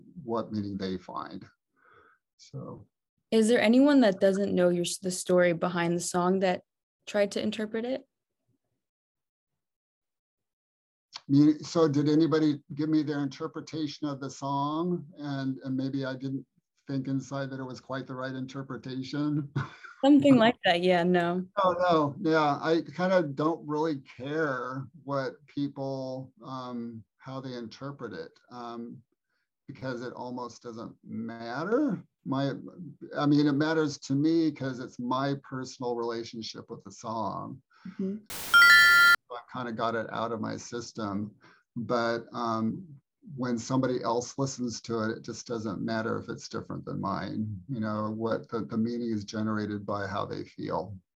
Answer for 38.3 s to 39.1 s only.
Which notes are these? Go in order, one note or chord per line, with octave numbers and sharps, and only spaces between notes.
F6
B6
A6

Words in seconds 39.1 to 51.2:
So I kind of got it out of my system. But um, when somebody else listens to it, it just doesn't matter if it's different than mine. You know, what the, the meaning is generated by how they feel.